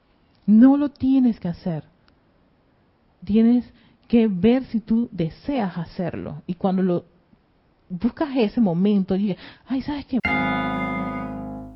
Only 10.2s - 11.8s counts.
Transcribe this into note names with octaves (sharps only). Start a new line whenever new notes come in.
G#1 F#3 B3 F5 G#5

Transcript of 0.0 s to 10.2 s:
No lo tienes que hacer. Tienes que ver si tú deseas hacerlo. Y cuando lo buscas ese momento y ay, ¿sabes qué?